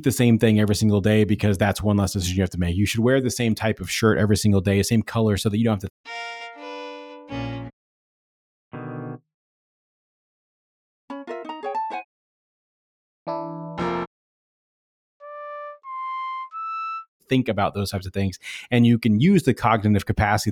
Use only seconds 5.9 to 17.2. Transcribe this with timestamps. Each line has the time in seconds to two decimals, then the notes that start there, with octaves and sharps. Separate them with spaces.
6.06 A#4 F5
6.55 D4 B4
7.29 A#1 A#2 C#4
8.73 B2 D3 D#3
11.10 C#4 B5
11.27 F4 A#4 E5
11.45 D#4 A#5
11.63 G#4 C#5 G5
11.75 A5
11.90 E4 C5 F#5 G#5
13.27 E3 D4 E4
13.78 F1 F3 A#3
15.22 D5
15.85 C6
16.54 E6